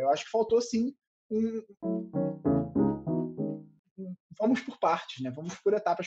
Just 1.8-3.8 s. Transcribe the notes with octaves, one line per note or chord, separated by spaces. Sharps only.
F#3 A3 E4
D#3 F#3 C#4
E2 C#3 E3 A3
C#2 C#3 G#3 D#4
E3 B3 D#4 F#4
D#3 G#3 C#4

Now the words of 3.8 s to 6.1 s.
um, vamos por partes, né? Vamos por etapas.